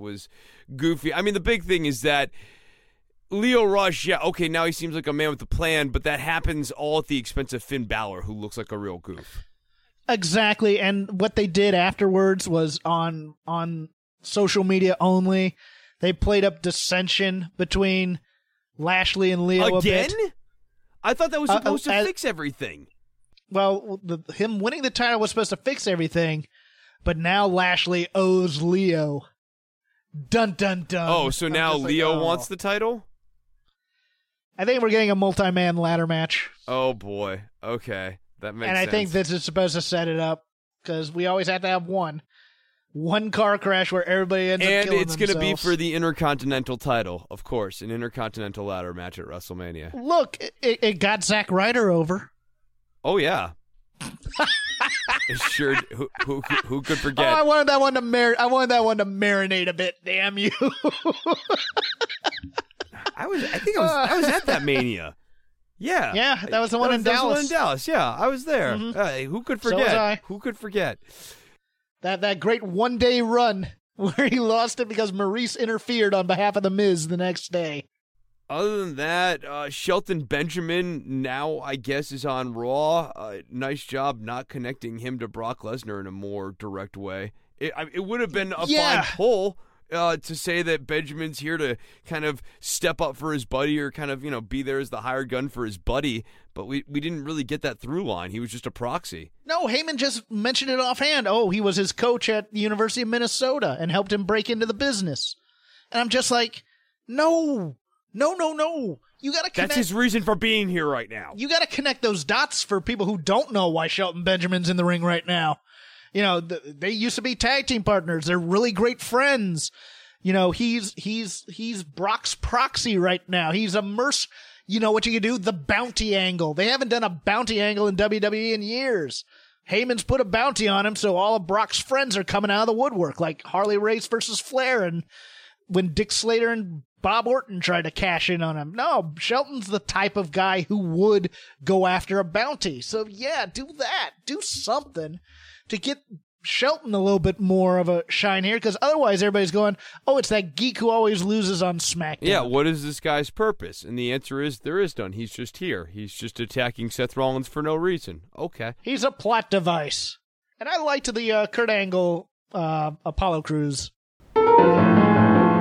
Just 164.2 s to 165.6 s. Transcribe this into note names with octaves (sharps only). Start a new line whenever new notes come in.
A4
A#4
F3 B4
A2
G#3
A2
F3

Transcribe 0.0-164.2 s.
was goofy. I mean, the big thing is that Lio Rush, yeah, okay, now he seems like a man with a plan, but that happens all at the expense of Finn Balor, who looks like a real goof. Exactly, and what they did afterwards was on on social media only. They played up dissension between Lashley and Lio Again? a bit. I thought that was Uh, supposed uh, to fix everything. Well, the, him winning the title was supposed to fix everything, but now Lashley owes Lio. Dun dun dun. Oh, so I'm now just like, Lio oh. wants the title? I think we're getting a multi-man ladder match, Oh boy. Okay. That makes and I sense. think this is supposed to set it up because we always have to have one, one car crash where everybody ends up and it's going to be for the Intercontinental title, of course, an Intercontinental ladder match at WrestleMania. Look, it, it got Zack Ryder over. Oh yeah, sure. Who, who, who, who could Oh, forget? I wanted that one to mar- I wanted that one to marinate a bit. Damn you! I was. I think I was. I was at that Mania. Yeah. Yeah, that was the one in that was the one Dallas. in Dallas. Yeah, I was there. Mhm. Uh, who could So forget? I. Who could forget? that that great one day run where he lost it because Maryse interfered on behalf of the Miz the next day. Other than that, uh, Shelton Benjamin now I guess is on Raw. Uh, nice job not connecting him to Brock Lesnar in a more direct way. It, I, it would have been a Yeah. fine pull uh, to say that Benjamin's here to kind of step up for his buddy or kind of you know be there as the hired gun for his buddy, but we we didn't really get that through line. He was just a proxy. No, Heyman just mentioned it offhand. Oh, he was his coach at the University of Minnesota and helped him break into the business. And I'm just like, no, no, no, no. You gotta connect. That's his reason for being here right now. you gotta connect those dots for people who don't know why Shelton Benjamin's in the ring right now. You know, th- they used to be tag team partners. They're really great friends. You know, he's, he's, he's Brock's proxy right now. He's a merc, you know what you can do? The bounty angle. They haven't done a bounty angle in WWE in years. Heyman's put a bounty on him, so all of Brock's friends are coming out of the woodwork, like Harley Race versus Flair and when Dick Slater and Bob Orton tried to cash in on him. No, Shelton's the type of guy who would go after a bounty. So yeah, do that. Do something to get Shelton a little bit more of a shine here because otherwise everybody's going, oh, it's that geek who always loses on SmackDown. Yeah, what is this guy's purpose? And the answer is there is none. He's just here. He's just attacking Seth Rollins for no reason. Okay. He's a plot device. And I liked the uh, Kurt Angle uh, Apollo Crews